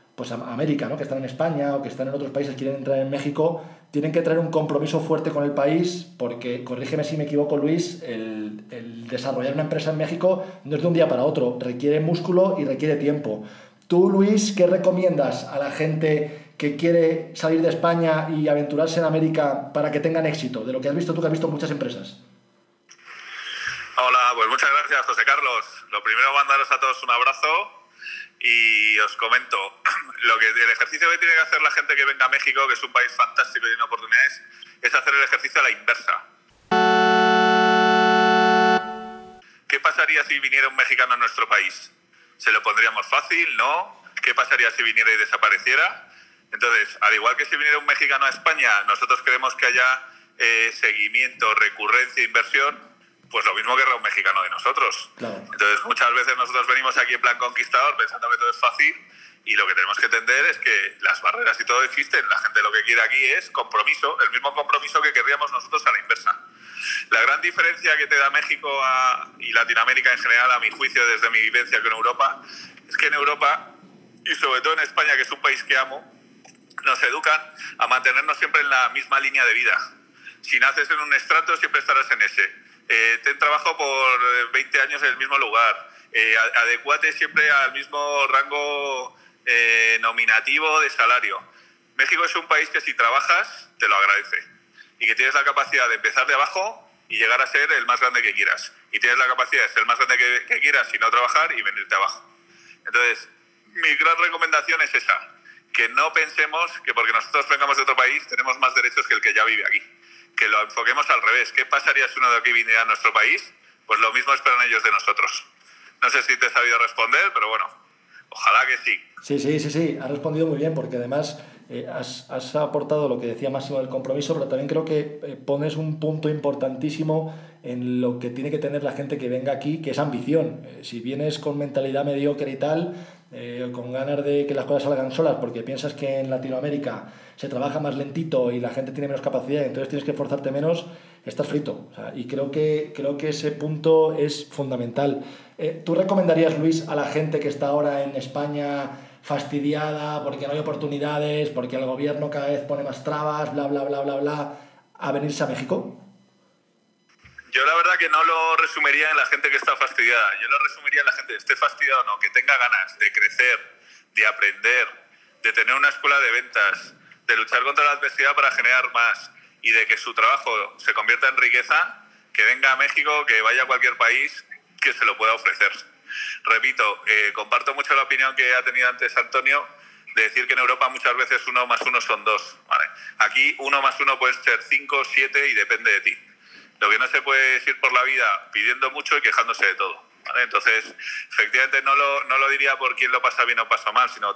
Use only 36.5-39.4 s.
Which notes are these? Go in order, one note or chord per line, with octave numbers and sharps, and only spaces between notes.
F#3 A3 F#4 A4 F#5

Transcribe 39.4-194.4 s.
¿Qué pasaría si viniera un mexicano a nuestro país? ¿Se lo pondríamos fácil? ¿No? ¿Qué pasaría si viniera y desapareciera? Entonces, al igual que si viniera un mexicano a España, nosotros queremos que haya eh, seguimiento, recurrencia, inversión, pues lo mismo querrá un mexicano de nosotros. Claro. Entonces, muchas veces nosotros venimos aquí en plan conquistador pensando que todo es fácil y lo que tenemos que entender es que las barreras y todo existen. La gente lo que quiere aquí es compromiso, el mismo compromiso que querríamos nosotros a la inversa. La gran diferencia que te da México a, y Latinoamérica en general, a mi juicio, desde mi vivencia con Europa, es que en Europa, y sobre todo en España, que es un país que amo, nos educan a mantenernos siempre en la misma línea de vida. Si naces en un estrato, siempre estarás en ese. Eh, ten trabajo por 20 años en el mismo lugar. Eh, adecuate siempre al mismo rango eh, nominativo de salario. México es un país que si trabajas, te lo agradece. Y que tienes la capacidad de empezar de abajo y llegar a ser el más grande que quieras. Y tienes la capacidad de ser el más grande que, que quieras y no trabajar y venirte abajo. Entonces, mi gran recomendación es esa. Que no pensemos que porque nosotros vengamos de otro país tenemos más derechos que el que ya vive aquí. Que lo enfoquemos al revés. ¿Qué pasaría si uno de aquí viniera a nuestro país? Pues lo mismo esperan ellos de nosotros. No sé si te he sabido responder, pero bueno, ojalá que sí. Sí, sí, sí, sí, ha respondido muy bien porque además eh, has, has, aportado lo que decía Máximo del compromiso, pero también creo que eh, pones un punto importantísimo en lo que tiene que tener la gente que venga aquí, que es ambición. Eh, si vienes con mentalidad mediocre y tal, eh, con ganas de que las cosas salgan solas, porque piensas que en Latinoamérica se trabaja más lentito y la gente tiene menos capacidad, entonces tienes que esforzarte menos, estás frito. Y creo que, creo que ese punto es fundamental. Eh, ¿Tú recomendarías, Luis, a la gente que está ahora en España fastidiada porque no hay oportunidades, porque el gobierno cada vez pone más trabas, bla, bla, bla, bla, bla, a venirse a México? Yo la verdad que no lo resumiría en la gente que está fastidiada. Yo lo resumiría en la gente que esté fastidiada o no, que tenga ganas de crecer, de aprender, de tener una escuela de ventas, de luchar contra la adversidad para generar más y de que su trabajo se convierta en riqueza, que venga a México, que vaya a cualquier país que se lo pueda ofrecer. Repito, eh, comparto mucho la opinión que ha tenido antes Antonio. de decir que en Europa muchas veces uno más uno son dos. Aquí uno más uno puede ser cinco, siete y depende de ti. Lo que no se puede es ir por la vida pidiendo mucho y quejándose de todo. Entonces, efectivamente, no lo, no lo diría por quién lo pasa bien o pasa mal, sino